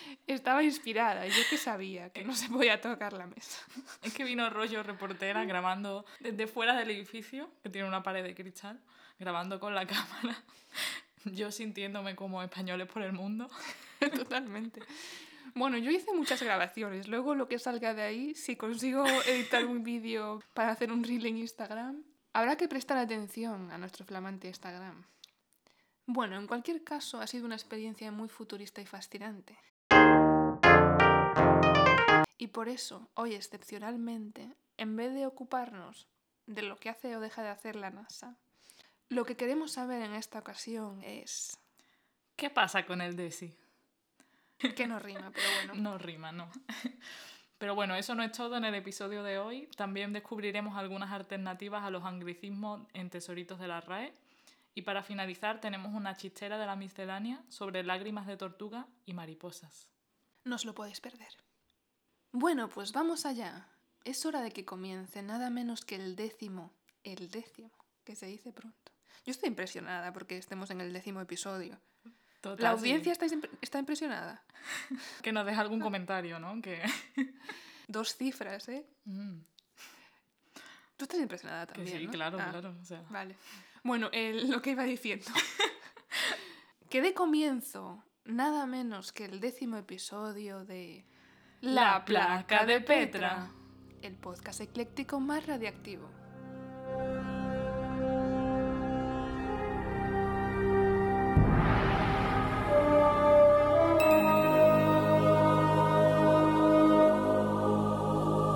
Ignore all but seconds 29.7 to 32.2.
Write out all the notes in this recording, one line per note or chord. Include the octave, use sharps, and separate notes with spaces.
D#2 D#3 G#4 C5
F2 D3 F4 G#4
G4 A#4
F2 C3 D#3
D#5
D5
C5
A#4
D#3 G#4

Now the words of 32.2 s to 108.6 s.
Y por eso, hoy excepcionalmente, en vez de ocuparnos de lo que hace o deja de hacer la NASA, lo que queremos saber en esta ocasión es... ¿Qué pasa con el DESI? que no rima, pero bueno. No rima, no. Pero bueno, eso no es todo en el episodio de hoy. También descubriremos algunas alternativas a los anglicismos en tesoritos de la RAE. Y para finalizar tenemos una chistera de la miscelánea sobre lágrimas de tortuga y mariposas. No os lo podéis perder. Bueno, pues vamos allá. Es hora de que comience nada menos que el décimo, el décimo, que se dice pronto. Yo estoy impresionada porque estemos en el décimo episodio. Total, ¿La sí. audiencia está, está impresionada? Que nos deje algún comentario, ¿no? Que, Dos cifras, ¿eh? Mm, Tú estás impresionada que también, sí, ¿no? claro, Ah, claro. O sea, Vale. Bueno, lo que iba diciendo. que de comienzo nada menos que el décimo episodio de La Placa de Petra. el podcast ecléctico más radiactivo.